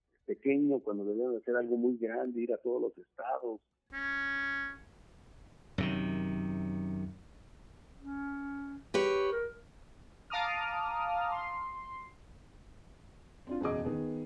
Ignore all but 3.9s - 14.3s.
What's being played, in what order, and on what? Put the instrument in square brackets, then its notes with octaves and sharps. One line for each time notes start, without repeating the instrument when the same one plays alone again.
[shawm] C#4
[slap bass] F#2 C3 D#3
[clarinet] C#4
[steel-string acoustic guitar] G4 B4 C#5
[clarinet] A#4
[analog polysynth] F5 A5 A#5 D6 D#6 F6
C6
[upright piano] C4 D4 F4
F#1 E2 B2 G#4 D#5 D6
D#3 B3 G#4